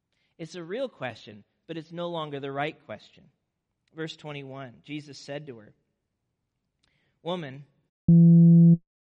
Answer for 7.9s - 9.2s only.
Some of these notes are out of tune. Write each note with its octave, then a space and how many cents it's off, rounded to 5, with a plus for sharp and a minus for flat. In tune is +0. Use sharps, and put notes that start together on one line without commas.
E3 +35